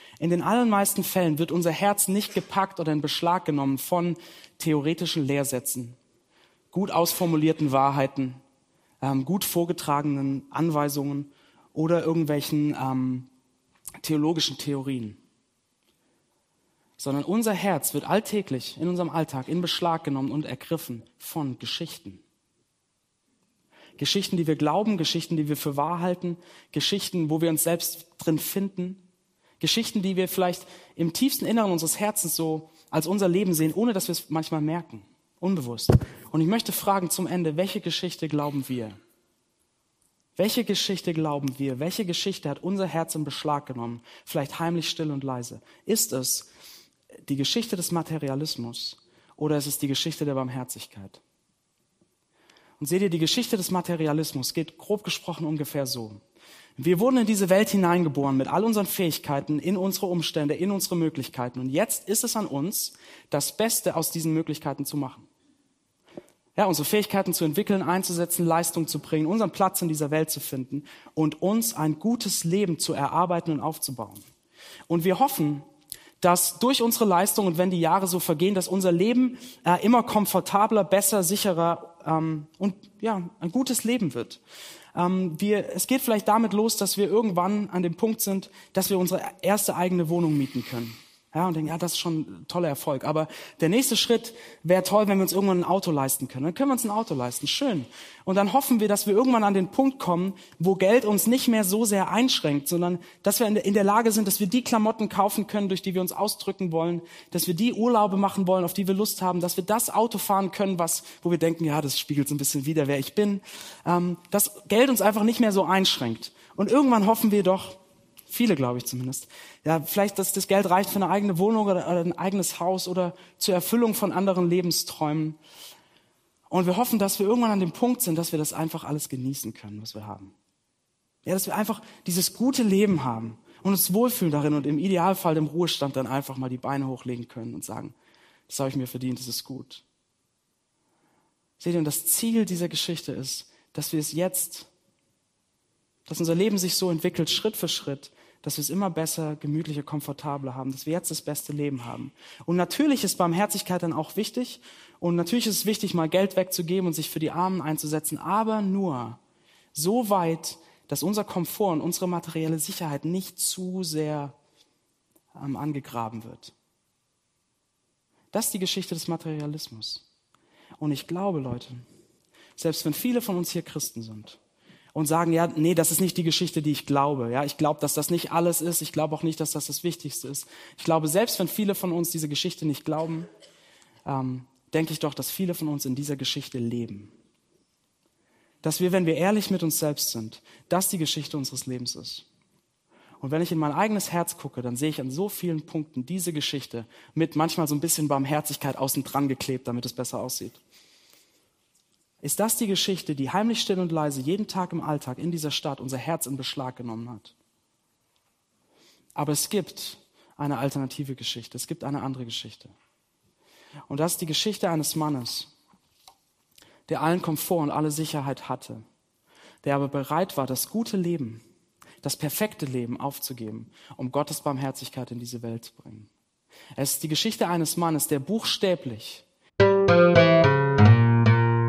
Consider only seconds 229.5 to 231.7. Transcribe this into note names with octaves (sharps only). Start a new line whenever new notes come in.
G3
F3
E3
C#3
G#2
A#2
A#2